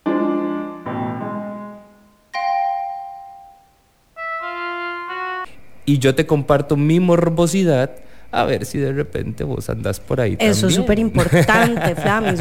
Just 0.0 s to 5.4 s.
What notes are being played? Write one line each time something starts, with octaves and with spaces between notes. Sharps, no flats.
F3 G#3 D4
A1 B2
G#3
F5 G5 C6 A#6
E5
F4
F#4